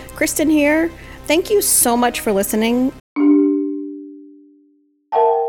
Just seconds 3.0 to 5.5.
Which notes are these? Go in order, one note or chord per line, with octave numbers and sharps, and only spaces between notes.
D4 G4
A#4 E5 F#5 G5 A5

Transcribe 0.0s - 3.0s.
Kristen here. Thank you so much for listening.